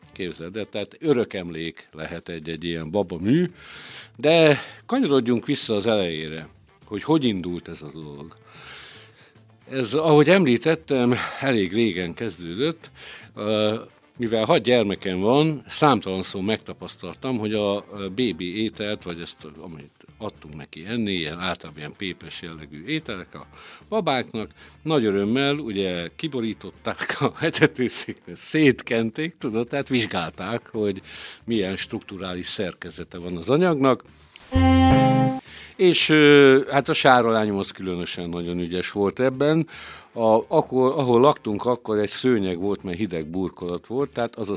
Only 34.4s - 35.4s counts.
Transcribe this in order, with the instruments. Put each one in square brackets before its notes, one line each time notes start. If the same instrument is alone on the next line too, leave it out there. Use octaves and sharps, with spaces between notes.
[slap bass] F2 [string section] C4
[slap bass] C3 D#3 G#3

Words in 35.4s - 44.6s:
és hát a sárolányom az különösen nagyon ügyes volt ebben. A, akkor, ahol laktunk, akkor egy szőnyeg volt, mert hideg burkolat volt, tehát az a